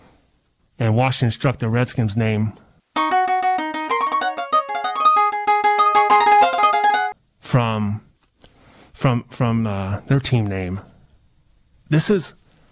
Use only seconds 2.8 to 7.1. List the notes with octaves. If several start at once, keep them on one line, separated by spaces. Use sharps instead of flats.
D#4 C#6
F#4
F#4
F#4
D#4
D#4
A#4 C6
C#6
D#4
C#6
C#5 F#5
C#5 F5
C#5 D#5
G#4
F5
D#5 F#5
C#6
D#5 D#6
G#4
G#4
G#4
G#4
D#5 D#6
G#4 C#6
G#4 C6
A#5
G#4
G#5
C5 F5
F5
G#4 D#5
G#4 F5
G#5
G#4 F#5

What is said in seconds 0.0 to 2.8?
And Washington struck the Redskins name